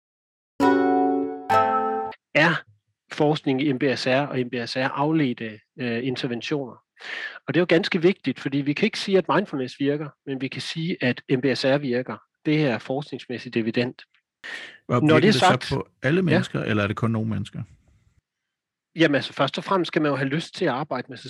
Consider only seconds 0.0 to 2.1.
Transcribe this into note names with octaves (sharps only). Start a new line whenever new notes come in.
C#4 F#4 G4 A4 B4
A3 C4 E5 G5 A5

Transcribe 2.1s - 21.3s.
er forskning i MBSR og MBSR afledte øh, interventioner. Og det er jo ganske vigtigt, fordi vi kan ikke sige, at mindfulness virker, men vi kan sige, at MBSR virker. Det er forskningsmæssigt evident. Og Når det er sagt, det så på alle mennesker, ja. eller er det kun nogle mennesker? Jamen altså, først og fremmest skal man jo have lyst til at arbejde med sig